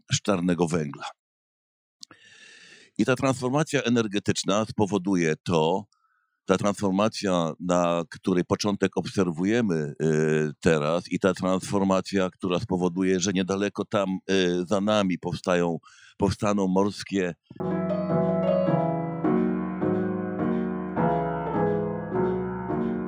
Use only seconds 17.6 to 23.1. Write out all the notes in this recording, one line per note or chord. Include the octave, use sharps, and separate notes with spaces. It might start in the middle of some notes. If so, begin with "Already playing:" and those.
Already playing: F#2 E3
E4
D#5
F#2 E3 E5
E5
C#5
D#5
E2 C#3 E3 E4
D#2 D#3 F#3 F#4
G#2 D#3 F#3
D#2 D#3 F#3
C#2 C#3 E3
A4
G#2 E3 G#4
C#2 B2 F#3
D#2 D#3 F#3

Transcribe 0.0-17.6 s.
z czarnego węgla. I ta transformacja energetyczna spowoduje to, ta transformacja, na której początek obserwujemy y, teraz, i ta transformacja, która spowoduje, że niedaleko tam y, za nami powstają, powstaną morskie,